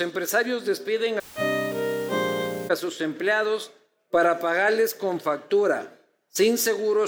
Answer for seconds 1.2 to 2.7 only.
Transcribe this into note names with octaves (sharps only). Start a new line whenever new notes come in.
C3 G3 D4 D#5
A#4
A#2 F3 G#3 D4 G4 C5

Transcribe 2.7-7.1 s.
a sus empleados para pagarles con factura, sin seguro